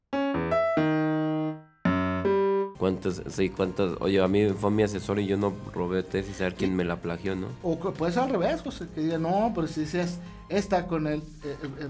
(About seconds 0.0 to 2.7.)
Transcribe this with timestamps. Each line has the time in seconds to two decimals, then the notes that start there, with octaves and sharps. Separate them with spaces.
0.13 C#4
0.34 E2
0.51 E5
0.77 D#3
1.85 F#2
2.25 G3